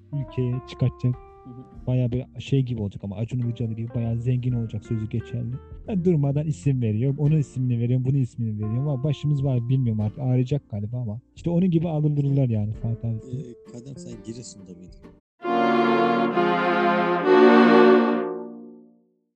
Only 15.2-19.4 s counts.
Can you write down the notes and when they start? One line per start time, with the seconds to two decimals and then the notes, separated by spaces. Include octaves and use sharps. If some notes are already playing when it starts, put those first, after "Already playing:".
15.44 D3 F#3 A#3 C#4 F4
16.34 F3 G#3 C4 F4
17.25 F3 A#3 D4 F#4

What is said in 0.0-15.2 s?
Ülkeye çıkartacak. Bayağı bir şey gibi olacak ama Acun Ilıcalı gibi bayağı zengin olacak sözü geçerli. Ben durmadan isim veriyorum. Onun ismini veriyorum. Bunun ismini veriyorum. Ama başımız var bilmiyorum artık ağrıyacak galiba ama. İşte onun gibi alındırırlar yani Fatih abi. Ee, Kadem sen Giresun'da mıydın?